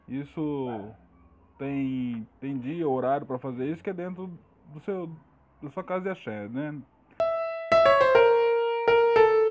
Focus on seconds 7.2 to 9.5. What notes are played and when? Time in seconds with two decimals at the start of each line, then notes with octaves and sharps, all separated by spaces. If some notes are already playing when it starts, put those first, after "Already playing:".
Already playing: E5
7.72 E5
7.86 C#5
8.01 C5
8.15 A#4
8.88 A#4
9.16 A4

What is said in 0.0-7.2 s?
Isso tem, tem dia, horário para fazer isso, que é dentro do seu, da sua casa de axé, né?